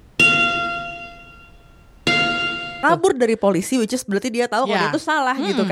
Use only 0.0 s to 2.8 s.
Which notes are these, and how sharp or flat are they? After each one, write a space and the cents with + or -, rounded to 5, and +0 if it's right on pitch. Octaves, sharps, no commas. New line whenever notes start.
F5 -20
F5 -5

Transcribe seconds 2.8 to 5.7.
kabur dari polisi which is berarti dia tahu kalau Ya. dia itu salah gitu Hmm.